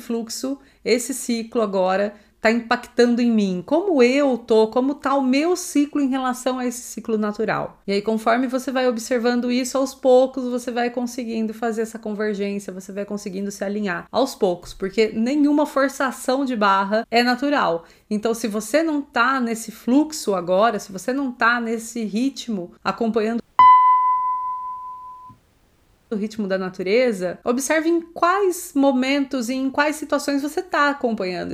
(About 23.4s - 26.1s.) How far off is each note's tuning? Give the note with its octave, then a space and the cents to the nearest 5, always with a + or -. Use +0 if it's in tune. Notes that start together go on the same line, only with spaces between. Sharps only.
B5 +30